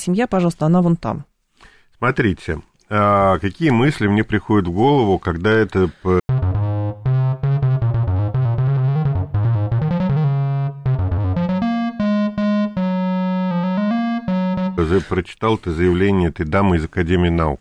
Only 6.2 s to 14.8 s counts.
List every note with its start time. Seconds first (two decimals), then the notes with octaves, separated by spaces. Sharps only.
6.29 C3
6.42 F#2
6.55 G#2
7.06 C3
7.43 C#3
7.62 C3
7.82 A#2
7.94 A#2
8.07 F#2
8.19 G#2
8.34 C3
8.45 A#2
8.58 C3
8.67 C#3
8.77 C3
8.88 C#3
8.96 D#3
9.05 C#3
9.15 F#2
9.34 G#2
9.45 A#2
9.55 G#2
9.72 A#2
9.82 D#3
9.91 F3
10.00 F#3
10.09 C#3
10.16 D#3
10.24 C#3
10.86 C3
10.99 F#2
11.11 F2
11.18 G#2
11.24 F#2
11.36 F3
11.49 F#3
11.62 A#3
12.00 G#3
12.38 G#3
12.77 F#3
13.51 F3
13.63 F#3
13.77 G#3
13.91 A#3
14.28 F#3
14.57 F#3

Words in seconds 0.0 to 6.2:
семья, пожалуйста, она вон там. Смотрите, а какие мысли мне приходят в голову, когда это